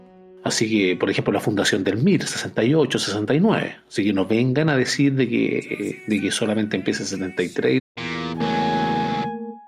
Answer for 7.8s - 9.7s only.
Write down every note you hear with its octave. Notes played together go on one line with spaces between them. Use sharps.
E2 A#2
C#2 F#3 A3 A#3 G#5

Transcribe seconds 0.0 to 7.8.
Así que, por ejemplo, la fundación del MIR, 68, 69. Así que no vengan a decir de que, de que solamente empieza el 73 y